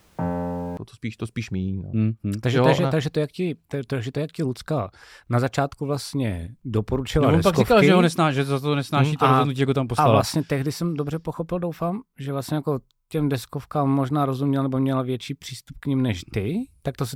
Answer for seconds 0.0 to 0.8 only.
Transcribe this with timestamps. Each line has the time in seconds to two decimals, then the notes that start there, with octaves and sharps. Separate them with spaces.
0.19 F2